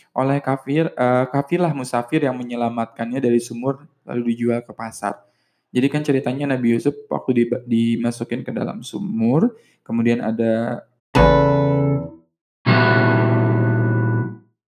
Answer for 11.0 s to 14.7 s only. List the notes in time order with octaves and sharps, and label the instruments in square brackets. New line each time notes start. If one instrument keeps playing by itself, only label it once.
[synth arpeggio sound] A1 A#3 G#5 [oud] E2 [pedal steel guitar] C#3 A4 [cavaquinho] B4
[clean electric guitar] A#2 E3 G3 B3 E4 F#4